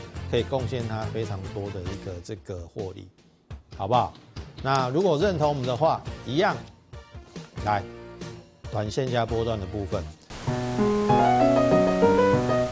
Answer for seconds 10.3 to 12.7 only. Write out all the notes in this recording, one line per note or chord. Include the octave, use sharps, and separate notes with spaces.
B2
G#3
B2 G#5
F5
F#5
C#4 E5
D#5
F#3 D#5
D#5
G2 A#4
B4
B2
D#5